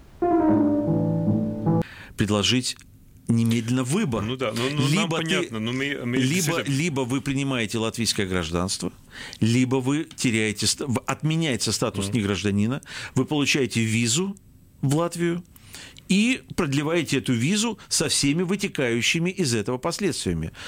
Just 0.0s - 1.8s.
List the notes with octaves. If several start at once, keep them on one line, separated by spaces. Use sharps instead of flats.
F4
E4
D#4
A2 D4
E3
A2
E3